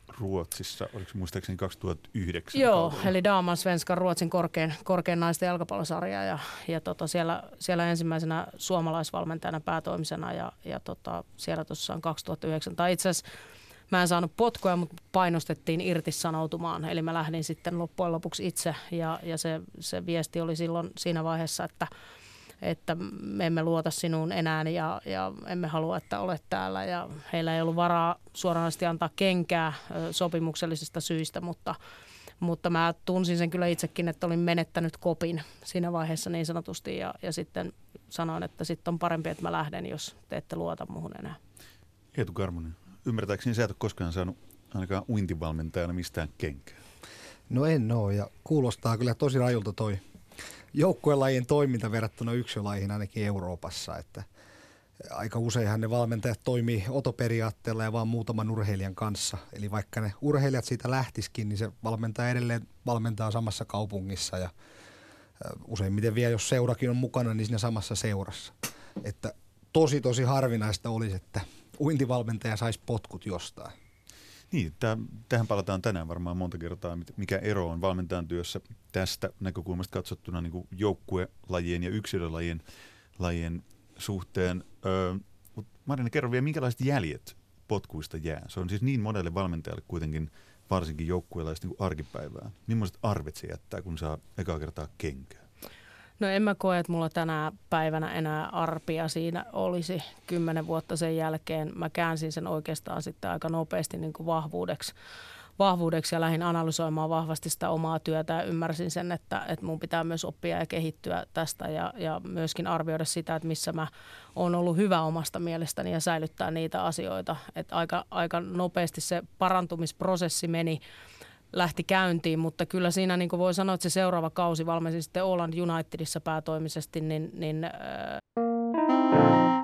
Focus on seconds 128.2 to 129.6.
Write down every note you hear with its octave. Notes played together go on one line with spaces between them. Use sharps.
A#3
D#4 E4
C4
A#2 D3 F3 D#4 A4
A#5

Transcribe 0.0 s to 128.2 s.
Ruotsissa, oliko se muistaakseni 2009? Joo, kaudella? eli Daman Svenskan Ruotsin korkein, korkein naisten jalkapallosarja ja, ja tota, siellä, siellä ensimmäisenä suomalaisvalmentajana päätoimisena ja, ja tota, siellä tuossa 2009, tai itse asiassa mä en saanut potkoja, mutta painostettiin irtisanoutumaan, eli mä lähdin sitten loppujen lopuksi itse ja, ja se, se viesti oli silloin siinä vaiheessa, että että me emme luota sinuun enää ja, ja emme halua, että olet täällä. Ja heillä ei ollut varaa suoranaisesti antaa kenkää sopimuksellisista syistä, mutta, mutta mä tunsin sen kyllä itsekin, että olin menettänyt kopin siinä vaiheessa niin sanotusti ja, ja sitten sanoin, että sitten on parempi, että mä lähden, jos te ette luota muuhun enää. Eetu Karmonen, ymmärtääkseni sä et ole koskaan saanut ainakaan uintivalmentajana mistään kenkää. No en oo ja kuulostaa kyllä tosi rajulta toi joukkuelajien toiminta verrattuna yksilölajeihin ainakin Euroopassa, että aika useinhan ne valmentajat toimii otoperiaatteella ja vaan muutaman urheilijan kanssa. Eli vaikka ne urheilijat siitä lähtiskin, niin se valmentaa edelleen valmentaa samassa kaupungissa ja useimmiten vielä, jos seurakin on mukana, niin siinä samassa seurassa. Että tosi tosi harvinaista olisi, että uintivalmentaja saisi potkut jostain. Niin, täh, tähän palataan tänään varmaan monta kertaa, mikä ero on valmentajan työssä tästä näkökulmasta katsottuna niin joukkuelajien ja yksilölajien lajien suhteen. Öö, Marina, kerro vielä, minkälaiset jäljet potkuista jää? Se on siis niin monelle valmentajalle kuitenkin, varsinkin joukkueelaiset niin arkipäivää. Millaiset arvet se jättää, kun saa ekaa kertaa kenkää? No en mä koe, että mulla tänä päivänä enää arpia siinä olisi kymmenen vuotta sen jälkeen. Mä käänsin sen oikeastaan sitten aika nopeasti niin kuin vahvuudeksi, vahvuudeksi ja lähdin analysoimaan vahvasti sitä omaa työtä ja ymmärsin sen, että, että mun pitää myös oppia ja kehittyä tästä ja, ja myöskin arvioida sitä, että missä mä oon ollut hyvä omasta mielestäni ja säilyttää niitä asioita. Että aika, aika nopeasti se parantumisprosessi meni lähti käyntiin, mutta kyllä siinä niin kuin voi sanoa, että se seuraava kausi valmensin sitten Oland Unitedissa päätoimisesti, niin, niin äh,